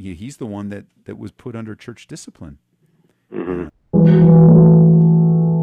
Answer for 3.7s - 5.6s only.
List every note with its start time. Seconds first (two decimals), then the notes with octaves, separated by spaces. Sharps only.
3.93 E3 G#3
4.07 F#3
4.21 E3
4.35 F#3
4.48 F#3 A3